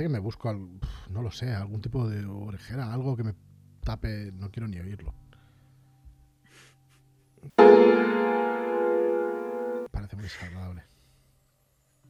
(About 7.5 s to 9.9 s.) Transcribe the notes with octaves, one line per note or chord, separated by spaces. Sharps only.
G#3 A#3 B3 F4 G#4 A4